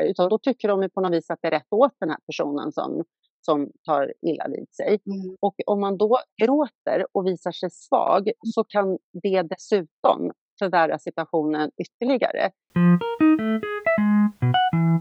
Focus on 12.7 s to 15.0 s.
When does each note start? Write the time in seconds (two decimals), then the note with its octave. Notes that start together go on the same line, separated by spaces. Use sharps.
12.76 F3
13.01 A#4
13.21 D#4
13.39 A3
13.63 G#4
13.86 E5
13.98 G#3
14.42 B2
14.54 F#5
14.73 E3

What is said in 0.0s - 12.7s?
Utan då tycker de på något vis att det är rätt åt den här personen som, som tar illa vid sig. Mm. Och om man då gråter och visar sig svag så kan det dessutom förvärra situationen ytterligare.